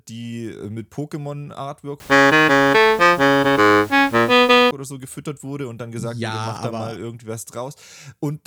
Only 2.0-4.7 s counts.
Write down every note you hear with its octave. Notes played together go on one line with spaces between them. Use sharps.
C#3
D#3
C#3
A3
F3
C#3
C#3
G#2
C#4
A#2
B3
B3